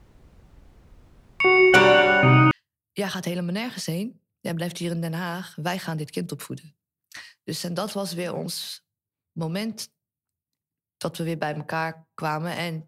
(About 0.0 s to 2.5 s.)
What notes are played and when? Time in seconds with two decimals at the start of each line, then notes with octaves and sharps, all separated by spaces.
1.40 F#4 C#6 C#7 F7
1.74 G3 D4 C#5 F#5 A#5
2.23 C3 D#4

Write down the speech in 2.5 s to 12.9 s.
jij gaat helemaal nergens heen. Jij blijft hier in Den Haag. Wij gaan dit kind opvoeden. Dus en dat was weer ons moment dat we weer bij elkaar kwamen. En